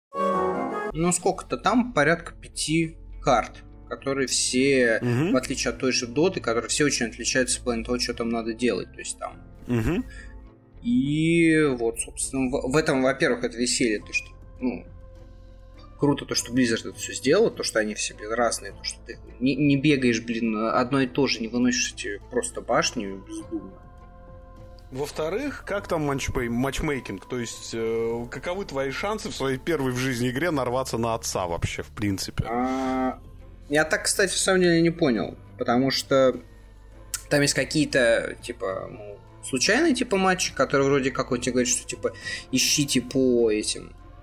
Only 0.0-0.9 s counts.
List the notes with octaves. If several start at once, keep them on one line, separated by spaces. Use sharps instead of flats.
D#2 G3 G4 C#5 C#6
E2 F#3 F#4
C#2 G#3 C4 F5
A3 G#4